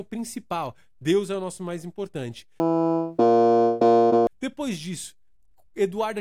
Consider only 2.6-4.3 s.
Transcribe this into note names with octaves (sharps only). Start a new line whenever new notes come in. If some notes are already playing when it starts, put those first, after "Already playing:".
Already playing: E3
A#2
A#2
A#2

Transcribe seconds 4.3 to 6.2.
Depois disso, Eduarda